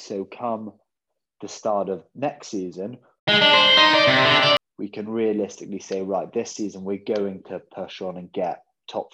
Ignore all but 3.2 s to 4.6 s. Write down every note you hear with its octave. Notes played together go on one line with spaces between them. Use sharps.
G#3
D4
C5
D#4
D5
C3
D3
D5